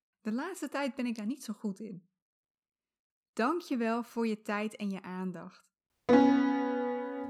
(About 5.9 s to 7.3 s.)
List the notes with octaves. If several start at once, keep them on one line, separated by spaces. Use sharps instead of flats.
B3 C#4